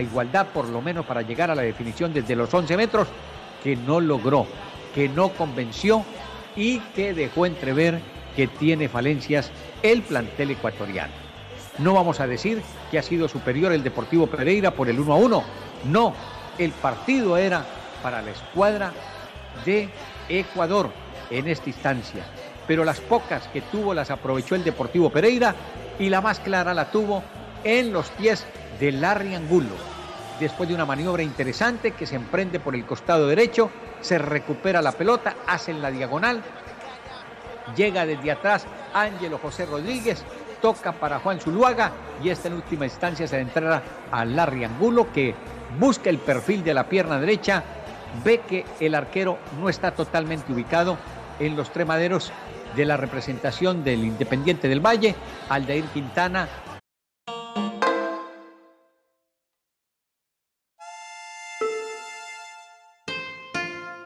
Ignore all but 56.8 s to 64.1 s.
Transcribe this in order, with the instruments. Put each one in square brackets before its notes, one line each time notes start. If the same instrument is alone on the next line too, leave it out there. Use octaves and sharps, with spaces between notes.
[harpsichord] A#3
[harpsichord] A#2 A#3 [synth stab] G#3
[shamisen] E4 C5
[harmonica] F5 A5
[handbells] A4
[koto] C5
F4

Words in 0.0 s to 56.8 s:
igualdad por lo menos para llegar a la definición desde los 11 metros que no logró, que no convenció y que dejó entrever que tiene falencias el plantel ecuatoriano. No vamos a decir que ha sido superior el Deportivo Pereira por el 1 a 1. No, el partido era para la escuadra de Ecuador en esta instancia. Pero las pocas que tuvo las aprovechó el Deportivo Pereira y la más clara la tuvo en los pies de Larry Angulo. Después de una maniobra interesante que se emprende por el costado derecho, se recupera la pelota, hacen la diagonal, llega desde atrás Ángelo José Rodríguez, toca para Juan Zuluaga y esta en última instancia se entrará a Larry Angulo que busca el perfil de la pierna derecha, ve que el arquero no está totalmente ubicado en los tremaderos de la representación del Independiente del Valle, Aldair Quintana